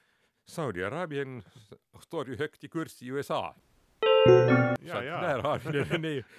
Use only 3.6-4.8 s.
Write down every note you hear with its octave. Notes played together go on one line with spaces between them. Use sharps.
A4 C5
B2 F#4
B3 C4 D5